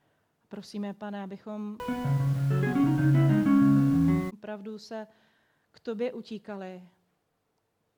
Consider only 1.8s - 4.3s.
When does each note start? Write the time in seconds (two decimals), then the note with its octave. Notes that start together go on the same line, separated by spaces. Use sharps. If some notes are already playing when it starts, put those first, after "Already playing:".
Already playing: B4
1.88 B3
2.04 C#3
2.20 C#3
2.36 C#3
2.50 F#3 A4
2.63 G#4
2.67 B3
2.75 C#4
2.83 C#3 D#4
2.98 C#3 D#4
3.14 B3 E4
3.29 G#3 D#4
3.45 G#3 C#4
3.61 C#3
3.76 B3
3.93 E2
4.08 F#3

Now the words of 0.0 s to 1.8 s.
Prosíme, pane, abychom